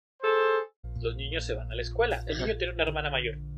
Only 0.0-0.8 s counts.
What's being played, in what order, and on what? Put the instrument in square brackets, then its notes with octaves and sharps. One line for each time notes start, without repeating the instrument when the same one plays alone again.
[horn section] G#4 A4 C5